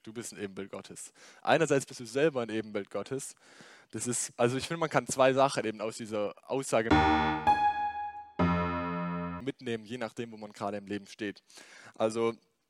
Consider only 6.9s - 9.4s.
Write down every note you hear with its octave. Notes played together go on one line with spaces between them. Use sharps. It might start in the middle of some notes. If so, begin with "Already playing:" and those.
D#2
G#5
F2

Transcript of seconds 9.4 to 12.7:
mitnehmen, je nachdem, wo man gerade im Leben steht. Also,